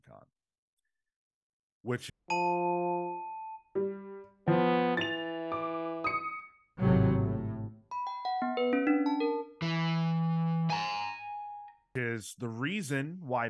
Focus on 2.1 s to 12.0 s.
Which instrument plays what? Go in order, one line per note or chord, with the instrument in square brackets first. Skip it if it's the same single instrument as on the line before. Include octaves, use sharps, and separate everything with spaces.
[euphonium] F3 [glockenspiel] A5 D#7
[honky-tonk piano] G3
[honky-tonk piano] F3 [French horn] B3
[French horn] E3 [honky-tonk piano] A6 F7
[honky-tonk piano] D6
D#6 C#7
[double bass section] G#1 A2 C3 F#3
A2
[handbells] B5
G5
F#5
B3
B4
C#4
D4
A5
A#4
[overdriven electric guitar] E3
G#5 A#5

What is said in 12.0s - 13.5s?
is the reason why